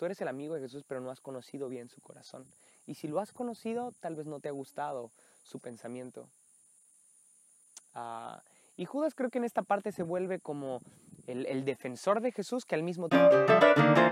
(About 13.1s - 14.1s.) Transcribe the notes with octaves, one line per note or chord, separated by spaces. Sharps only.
F3 C#4 D4 D5
C#3 G4 C5
F3 G3 A4 E5
D4 A#4 B4 C#5 D5 E5
D3 D#3 A#3
E3 A#3 F4 C5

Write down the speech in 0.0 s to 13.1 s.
tú eres el amigo de Jesús, pero no has conocido bien su corazón? Y si lo has conocido, tal vez no te ha gustado su pensamiento. Y Judas creo que en esta parte se vuelve como el, defensor de Jesús que al mismo